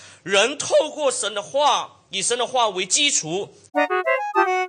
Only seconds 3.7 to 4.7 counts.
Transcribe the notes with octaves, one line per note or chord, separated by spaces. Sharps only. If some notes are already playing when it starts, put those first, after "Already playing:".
D4 D#5 F#5 A#5
F#4 G#4
C5 C#5 E5
G#5
F4 G4 A5 D#6
F#4 F#5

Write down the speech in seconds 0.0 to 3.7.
人透过神的话，以神的话为基础